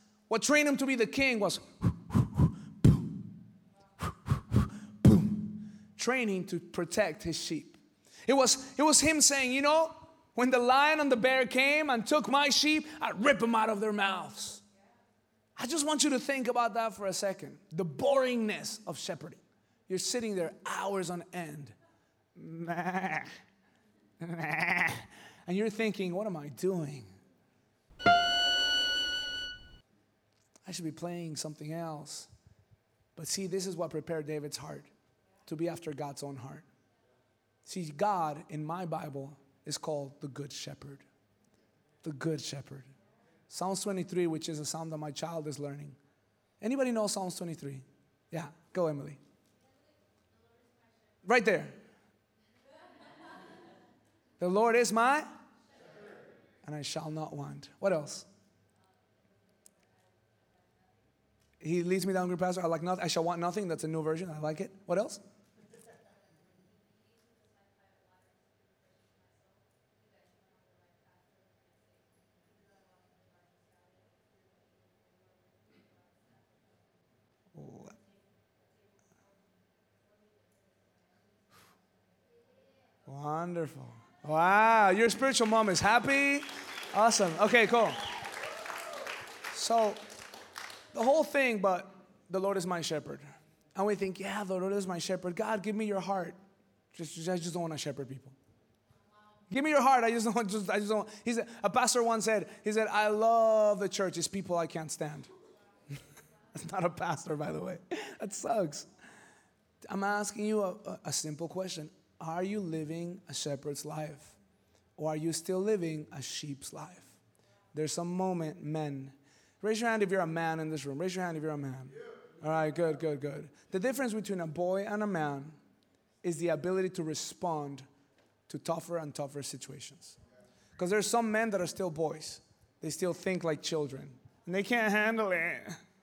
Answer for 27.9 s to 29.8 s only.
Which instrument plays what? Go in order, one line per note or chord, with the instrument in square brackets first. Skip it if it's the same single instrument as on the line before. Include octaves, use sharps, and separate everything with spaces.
[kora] F5 [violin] F#6